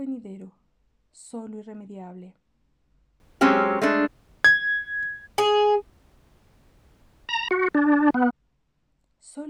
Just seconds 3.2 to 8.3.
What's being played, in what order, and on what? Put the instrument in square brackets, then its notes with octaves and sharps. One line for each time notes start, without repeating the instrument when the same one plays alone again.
[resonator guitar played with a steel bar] F#3 G#3 C4 C#4 G4
G#3 A3 D4
[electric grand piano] G#6
[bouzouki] G#4
[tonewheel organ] A#5
F#4
D4
B3